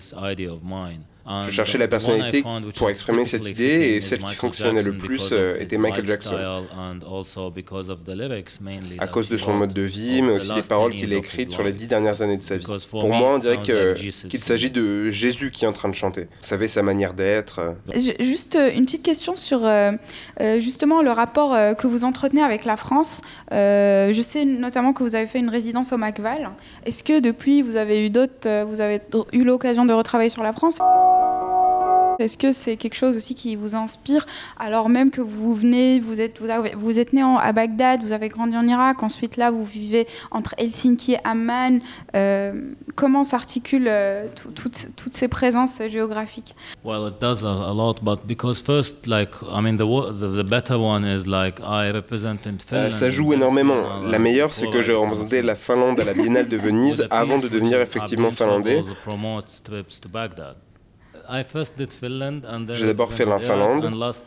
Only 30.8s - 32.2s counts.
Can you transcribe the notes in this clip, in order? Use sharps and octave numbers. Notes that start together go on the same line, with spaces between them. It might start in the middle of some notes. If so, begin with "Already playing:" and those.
Already playing: A#3 D#4 F#4
F#3
A#3 D#4
F#3
A#3 D#4
F#4
F#3 G#4